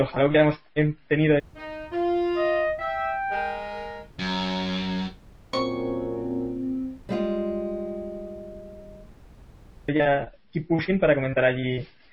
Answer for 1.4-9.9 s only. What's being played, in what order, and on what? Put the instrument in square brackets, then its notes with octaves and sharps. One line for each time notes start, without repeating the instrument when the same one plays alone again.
[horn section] D#4
F4
[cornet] D#5
[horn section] E5 [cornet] G5
[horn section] G#3 A#4
[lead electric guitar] F#2
[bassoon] F#2 [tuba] A#2 [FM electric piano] C4 [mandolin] C#6
[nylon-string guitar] G3 G#3 F4